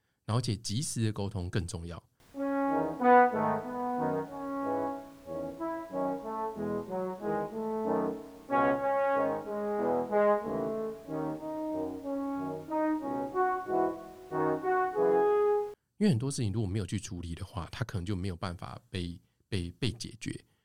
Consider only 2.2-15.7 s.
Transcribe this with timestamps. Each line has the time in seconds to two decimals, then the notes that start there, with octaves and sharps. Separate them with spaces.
2.36 C#4
2.68 E2 D#3
3.01 B3
3.32 G#2 D#3 A3
3.65 B3
3.97 F#2 D#3
4.30 C#4
4.62 G#2 E3
5.26 E2 D#3 C#4
5.59 E4
5.91 F#2 D#3 C#4
6.23 A3
6.56 E2 B2 G#3
6.88 F#3
7.20 E2 D#3 G#3
7.53 A3
7.85 F#2 D#3
8.49 C#2 B2 C#4
8.82 C#4
9.14 G#2 D#3
9.46 G#3
9.78 E2 B2
10.11 G#3
10.43 D#2 C#3 E3 A3
11.07 D#2 D#3 C#4
11.40 D#4
11.73 F#2 D#3
12.05 C#4
12.37 F#2 D#3
12.69 D#4
13.01 C#2 B2 C#4
13.33 F#4
13.66 G#2 E3 F#4
14.31 F#2 D#3 F#4
14.63 F#4
14.95 F#2 C#3 E3 G#4